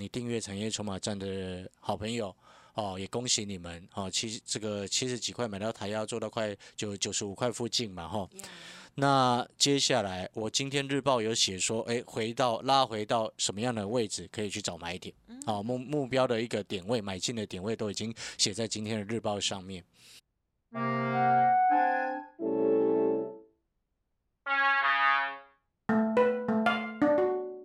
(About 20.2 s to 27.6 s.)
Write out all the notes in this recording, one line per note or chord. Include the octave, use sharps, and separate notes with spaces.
C3 A#3
F#5
C4 D4 G#5
C3 G3 A3 C#4 E4 A4
C#4
C#3
A3
B4
A3
F5
D4
F#4